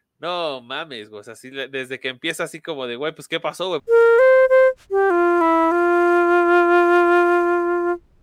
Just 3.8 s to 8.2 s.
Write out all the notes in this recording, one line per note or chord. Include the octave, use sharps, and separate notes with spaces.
A#4
C5
C5
G4
F4
E4
F4